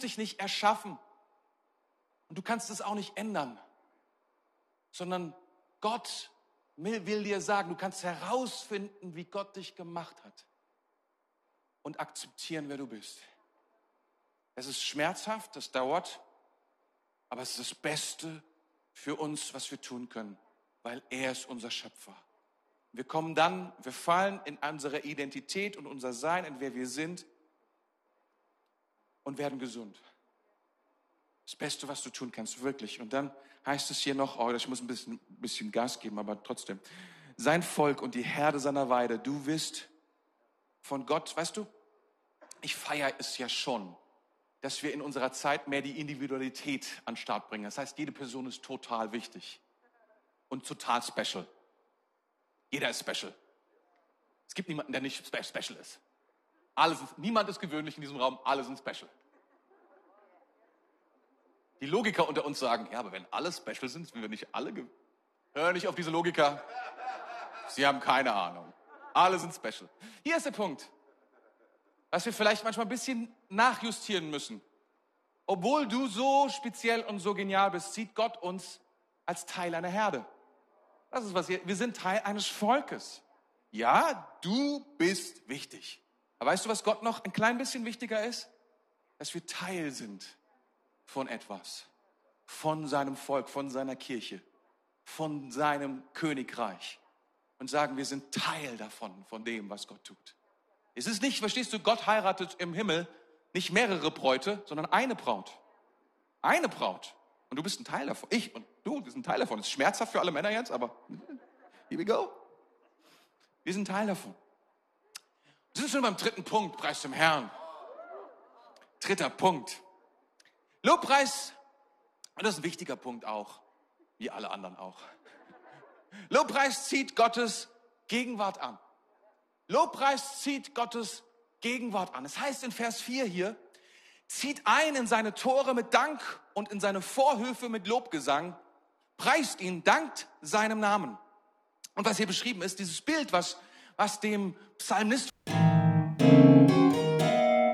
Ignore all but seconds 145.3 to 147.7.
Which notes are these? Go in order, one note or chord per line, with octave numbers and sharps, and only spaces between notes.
A2 D#3 E3
C#3 E3 A3 A#3 C4 D#4
C#4 F#4 G4 C5
D#3 A#4
A#3 B3 E4 D#5 F5 F#5